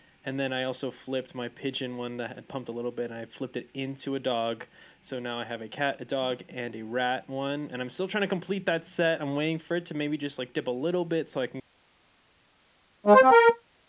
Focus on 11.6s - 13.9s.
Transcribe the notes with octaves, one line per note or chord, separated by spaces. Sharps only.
G#3
C5
C4
A#4